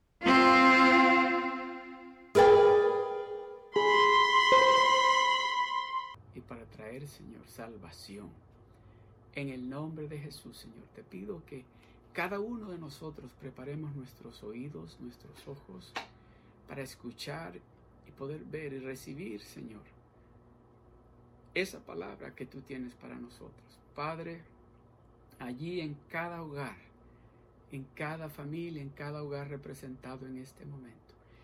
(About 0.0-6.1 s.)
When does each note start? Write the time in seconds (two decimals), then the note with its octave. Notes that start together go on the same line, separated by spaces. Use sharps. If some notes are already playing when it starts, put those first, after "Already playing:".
0.23 C4 F4
2.35 G#4 A#4 B4 D5 G5
3.76 G#4 B5 C6
4.52 C5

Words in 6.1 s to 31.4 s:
y para traer, Señor, salvación. En el nombre de Jesús, Señor, te pido que cada uno de nosotros preparemos nuestros oídos, nuestros ojos, para escuchar y poder ver y recibir, Señor, esa palabra que tú tienes para nosotros. Padre, allí en cada hogar, en cada familia, en cada hogar representado en este momento.